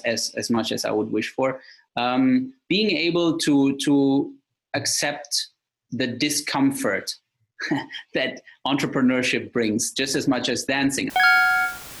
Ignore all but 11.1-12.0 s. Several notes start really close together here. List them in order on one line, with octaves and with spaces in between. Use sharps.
F#5 G#6 F6